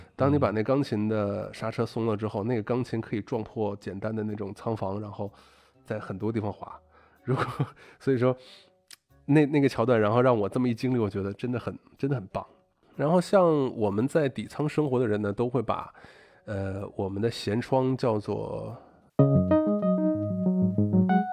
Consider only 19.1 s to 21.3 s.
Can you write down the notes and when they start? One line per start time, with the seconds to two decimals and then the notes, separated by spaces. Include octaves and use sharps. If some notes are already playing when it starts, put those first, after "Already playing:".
19.19 C#3 D#5
19.35 F#2
19.51 D#4 D#5
19.67 G#3
19.82 F#3 D#5
19.98 D#4
20.15 G#2
20.30 F#3
20.46 F#3
20.62 G#2
20.78 G#2
20.93 F#3
21.09 G#3 F#5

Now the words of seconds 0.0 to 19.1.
当你把那钢琴的刹车松了之后，那个钢琴可以撞破简单的那种仓房，然后在很多地方滑。如果所以说，那那个桥段，然后让我这么一经历，我觉得真的很真的很棒。然后像我们在底舱生活的人呢，都会把呃我们的舷窗叫做